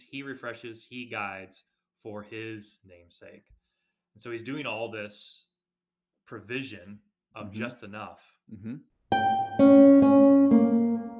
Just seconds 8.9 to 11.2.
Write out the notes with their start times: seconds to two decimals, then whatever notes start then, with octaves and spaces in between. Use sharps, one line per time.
9.12 G5
9.59 C#4
10.02 C#4
10.51 A#3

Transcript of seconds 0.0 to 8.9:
he refreshes, he guides for his namesake. And so he's doing all this provision of Mhm. just enough Mhm.